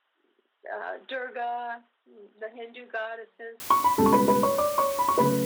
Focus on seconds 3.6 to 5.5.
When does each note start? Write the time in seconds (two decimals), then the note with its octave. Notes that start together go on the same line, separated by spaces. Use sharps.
3.70 C#6
3.84 B5
3.98 C#2 B2 G3 A4 A5
4.06 C#6
4.12 B4 B5
4.28 B4 B5
4.43 C#5 C#6
4.58 D5 D6
4.78 C#5 C#6
4.99 B5
5.08 C#6
5.18 C#3 F#3 A3 B4 B5